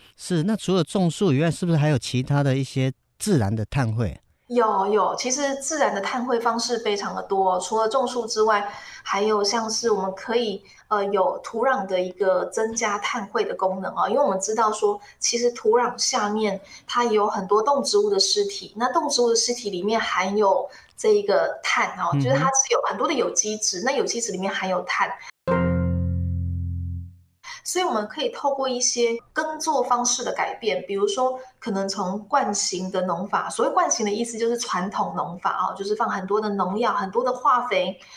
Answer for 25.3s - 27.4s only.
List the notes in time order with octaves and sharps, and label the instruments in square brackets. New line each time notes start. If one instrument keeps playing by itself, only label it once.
[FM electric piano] F2 C3 [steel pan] A#4 C5